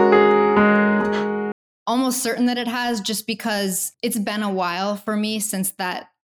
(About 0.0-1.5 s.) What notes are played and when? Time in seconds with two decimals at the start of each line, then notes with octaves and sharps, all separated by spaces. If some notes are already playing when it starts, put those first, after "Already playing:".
Already playing: G#3 C#4 F#4 A#4
0.12 G#4
0.57 G#3
1.01 G#3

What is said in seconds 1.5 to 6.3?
almost certain that it has just because it's been a while for me since that